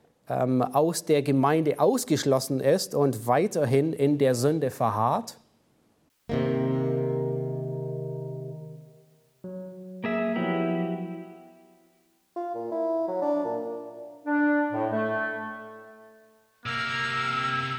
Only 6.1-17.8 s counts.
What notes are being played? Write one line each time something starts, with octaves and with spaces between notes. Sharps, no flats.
C3 D#3 A#3
F#3
A#3 G#4 E5
F3 F#3 B3 E4 F#4 G4
F4
A#2
E4
F#3
D4
A#2
D4
A2
A3
C3 A#3 A#4 E6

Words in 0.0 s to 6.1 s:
ähm, aus der Gemeinde ausgeschlossen ist und weiterhin in der Sünde verharrt.